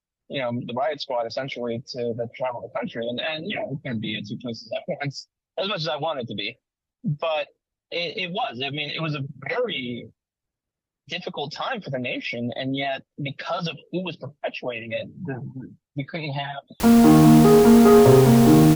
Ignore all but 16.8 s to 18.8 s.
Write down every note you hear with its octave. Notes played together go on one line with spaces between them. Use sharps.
A#3
D#3
A#3
G#4
A#3
G#4
C3
A#3
D#3